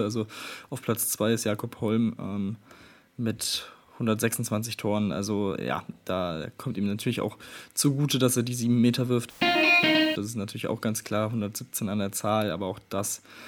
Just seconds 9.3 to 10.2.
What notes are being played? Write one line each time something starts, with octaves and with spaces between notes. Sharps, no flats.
F4
D#4
F4
D#4
D#4